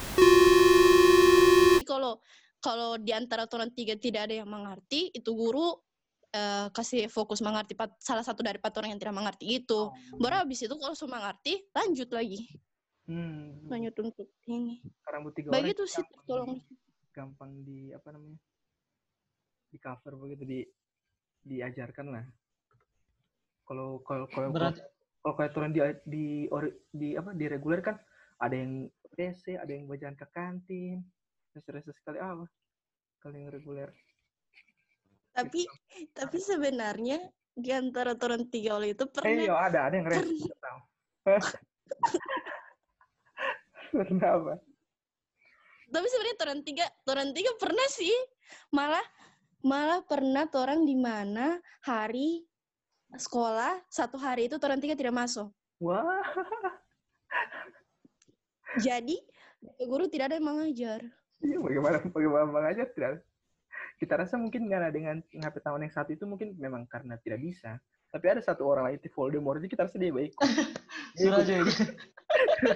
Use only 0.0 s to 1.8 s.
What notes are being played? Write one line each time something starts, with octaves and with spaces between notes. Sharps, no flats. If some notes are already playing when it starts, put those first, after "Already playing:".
F4 F#4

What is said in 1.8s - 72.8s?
kalau kalau di antara orang tiga tidak ada yang mengerti, itu guru eh, kasih fokus mengerti pat- salah satu dari empat orang yang tidak mengerti itu. Baru habis itu kalau semua mengerti, lanjut lagi. hmm, Lanjut untuk ini. karena tiga orang Begitu sih, tolong. gampang di apa namanya di cover begitu di diajarkan lah kalau kalau kalau kalau kayak turun di di ori- di apa di reguler kan ada yang DC, ada yang berjalan ke kantin, terus sekali apa? Kalau yang reguler. Tapi tapi sebenarnya di antara turun tiga oleh itu Eh, pernah iya ada, ada yang tahu. Pernah apa? tapi sebenarnya turun tiga turun tiga pernah sih malah malah pernah orang di mana hari sekolah satu hari itu turun tiga tidak masuk Wah, jadi guru tidak ada yang mengajar iya bagaimana bagaimana mengajar tidak? Kita rasa mungkin karena dengan ngapain tahun yang satu itu mungkin memang karena tidak bisa. Tapi ada satu orang lagi Voldemort itu kita rasa dia baik. Surajo ini.